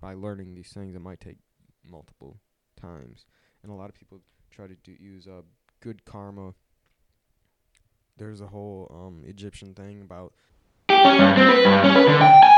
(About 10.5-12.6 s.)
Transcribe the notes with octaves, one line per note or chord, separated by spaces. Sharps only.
G4
C#4
G2
C4
B4
G2
C#4
B4
D3
G5
G#5